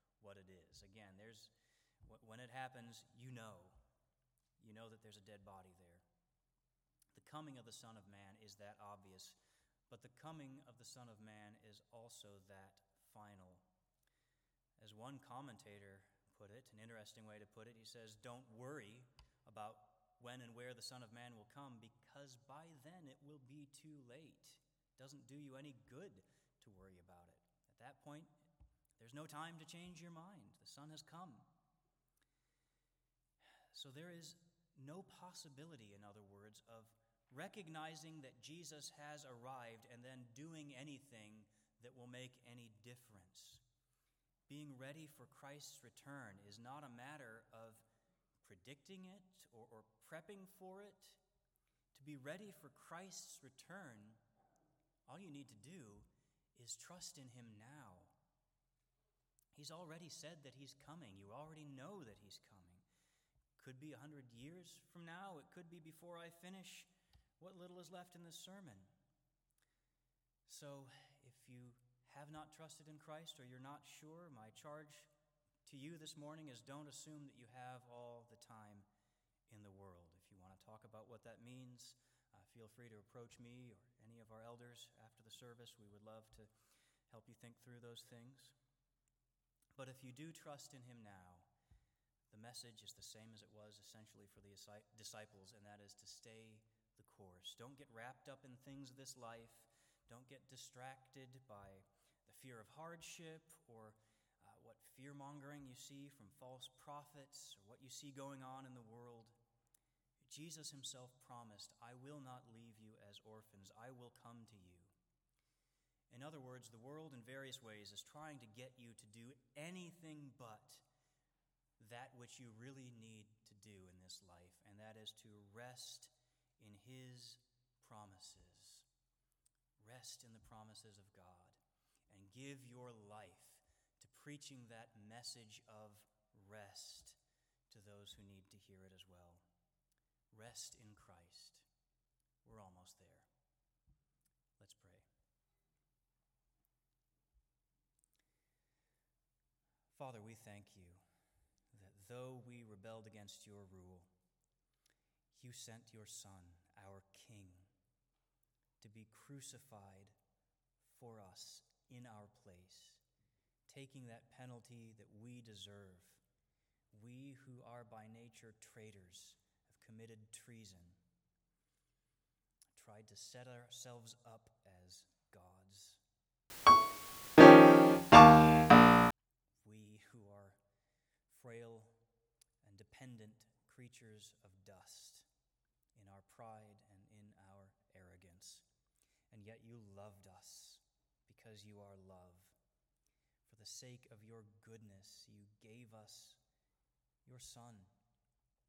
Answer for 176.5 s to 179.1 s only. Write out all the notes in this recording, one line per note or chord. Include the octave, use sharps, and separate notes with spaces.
C#6
D#3 F3 C#4 G4
D#2 F5 A5 C#6 D6
A#1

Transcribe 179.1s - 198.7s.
We who are frail and dependent creatures of dust in our pride and in our arrogance. And yet you loved us because you are love. For the sake of your goodness, you gave us your Son